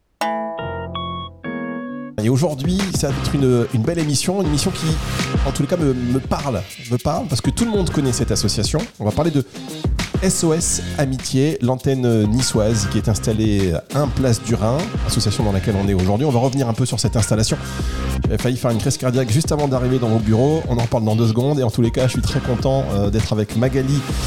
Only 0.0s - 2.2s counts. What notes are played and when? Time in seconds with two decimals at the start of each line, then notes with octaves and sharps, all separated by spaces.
0.21 E3 A3
0.59 F1 F2 F3 A#4
0.95 C#6
1.44 E3 G#3 A#3 B3 C#5
1.88 D3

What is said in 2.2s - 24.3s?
Et aujourd'hui, ça va être une, une belle émission, une émission qui, en tous les cas, me, me parle, me parle parce que tout le monde connaît cette association. On va parler de SOS Amitié, l'antenne niçoise qui est installée à 1 Place du Rhin, association dans laquelle on est aujourd'hui. On va revenir un peu sur cette installation. J'avais failli faire une crise cardiaque juste avant d'arriver dans mon bureau. On en reparle dans deux secondes. Et en tous les cas, je suis très content euh, d'être avec Magali,